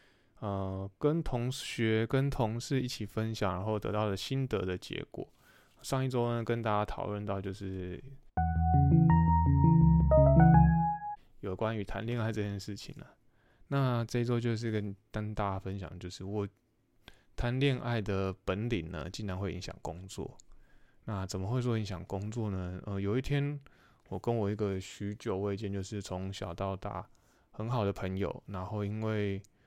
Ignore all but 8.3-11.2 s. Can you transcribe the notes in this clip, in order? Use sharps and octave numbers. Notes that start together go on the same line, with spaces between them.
E2 F#5
E2
C#3
E3
E2 A#5
E2
C#3
E3
C#2
C#2
D#5
C#3
E5
E3 F#5
C#2 G#5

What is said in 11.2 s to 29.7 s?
有关于谈恋爱这件事情呢，那这一周就是跟跟大家分享，就是我谈恋爱的本领呢，竟然会影响工作。那怎么会说影响工作呢？呃，有一天我跟我一个许久未见，就是从小到大很好的朋友，然后因为